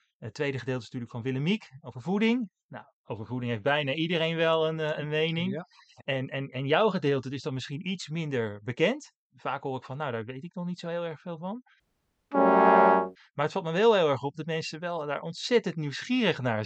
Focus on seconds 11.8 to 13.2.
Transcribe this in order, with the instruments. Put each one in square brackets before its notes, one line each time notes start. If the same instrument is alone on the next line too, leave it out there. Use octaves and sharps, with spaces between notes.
[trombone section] F#2 G3 A3 [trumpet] C#4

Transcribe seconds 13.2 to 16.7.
Maar het valt me wel heel erg op dat mensen wel daar ontzettend nieuwsgierig naar